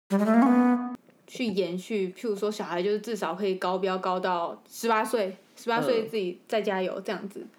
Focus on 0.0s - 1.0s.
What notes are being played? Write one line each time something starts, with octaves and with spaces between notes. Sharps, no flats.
G3
G#3
A3
A#3
C#4
B3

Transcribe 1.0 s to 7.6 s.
去延续。譬如说，小孩就是至少可以高标高到十八岁，十八岁嗯自己再加油这样子。